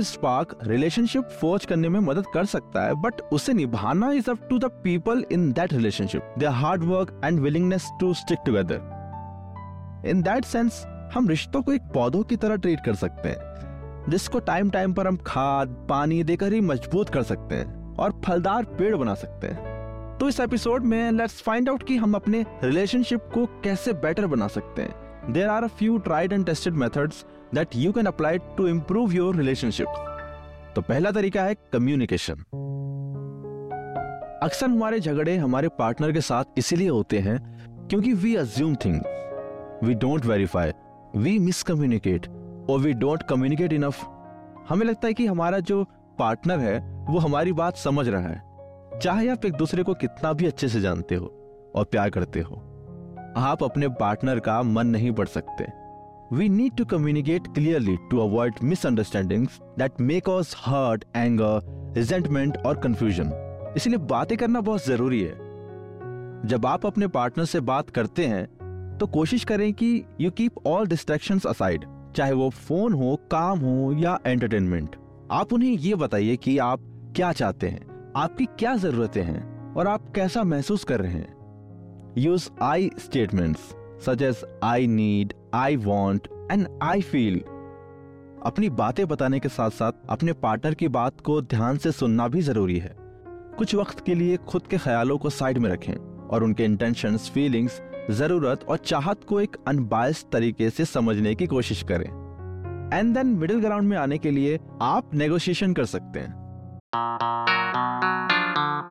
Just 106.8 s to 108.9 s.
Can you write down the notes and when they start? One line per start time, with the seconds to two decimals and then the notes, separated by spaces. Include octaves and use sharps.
106.93 A#2
107.21 A#2
107.47 F#3 F#4 A#4
107.74 B2
108.02 F#3
108.30 F3 D4 F4
108.56 D3